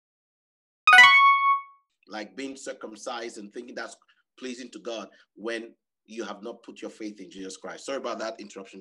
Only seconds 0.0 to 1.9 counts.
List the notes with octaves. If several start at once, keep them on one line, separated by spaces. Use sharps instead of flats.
D#6
F#5
B5
C#6